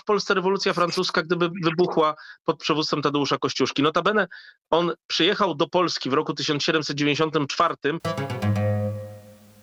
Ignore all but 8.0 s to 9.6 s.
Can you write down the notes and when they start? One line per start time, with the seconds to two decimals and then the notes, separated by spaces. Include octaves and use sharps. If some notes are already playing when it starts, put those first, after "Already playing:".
8.05 E3
8.17 C#3
8.30 B2
8.42 G#2
8.56 G#2